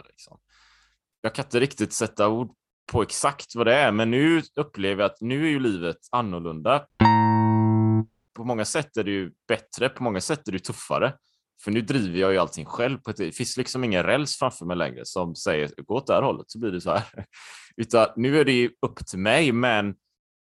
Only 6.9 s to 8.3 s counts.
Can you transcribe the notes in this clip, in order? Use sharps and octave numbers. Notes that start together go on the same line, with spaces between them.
A2 A#5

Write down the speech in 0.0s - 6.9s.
Liksom. Jag kan inte riktigt sätta ord på exakt vad det är, men nu upplever jag att nu är ju livet annorlunda.